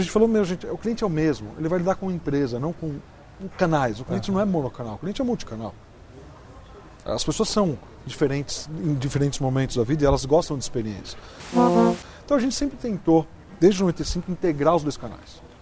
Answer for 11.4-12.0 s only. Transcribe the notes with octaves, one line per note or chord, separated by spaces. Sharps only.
F3 B3
A#3